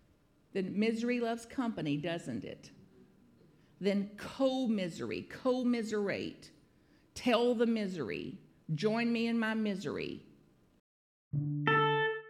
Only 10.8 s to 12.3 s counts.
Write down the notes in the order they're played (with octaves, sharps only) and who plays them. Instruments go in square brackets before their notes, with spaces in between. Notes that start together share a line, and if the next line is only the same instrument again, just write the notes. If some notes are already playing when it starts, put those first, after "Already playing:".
[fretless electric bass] D3 C#4 D4
[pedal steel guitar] A4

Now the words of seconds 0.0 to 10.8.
Then misery loves company, doesn't it? Then co misery, co commiserate. Tell the misery. Join me in my misery.